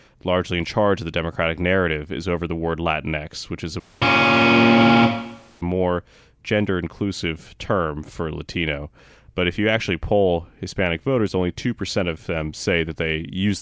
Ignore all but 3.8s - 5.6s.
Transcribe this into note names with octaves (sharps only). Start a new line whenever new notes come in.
A#2 C#4